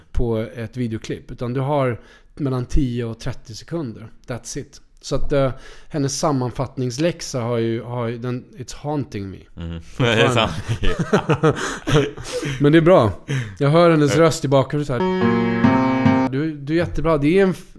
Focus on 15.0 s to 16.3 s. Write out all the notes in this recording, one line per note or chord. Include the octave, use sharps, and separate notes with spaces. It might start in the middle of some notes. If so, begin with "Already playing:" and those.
Already playing: F#3
A#2
C3
C3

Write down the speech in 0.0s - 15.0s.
på ett videoklipp. Utan du har mellan 10 och 30 sekunder. That's it. Så att uh, hennes sammanfattningsläxa har ju, har ju den, It's haunting me. Mm. Men det är bra. Jag hör hennes röst i bakgrunden så här.